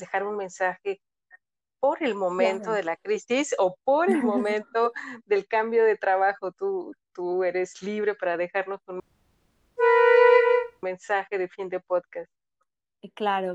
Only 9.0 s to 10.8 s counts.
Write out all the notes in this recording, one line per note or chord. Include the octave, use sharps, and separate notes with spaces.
A#4 B4